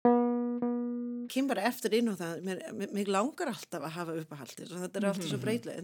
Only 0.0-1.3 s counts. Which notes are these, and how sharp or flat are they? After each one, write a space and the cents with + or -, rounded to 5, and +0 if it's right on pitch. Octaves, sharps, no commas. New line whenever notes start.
B3 -40
B3 -40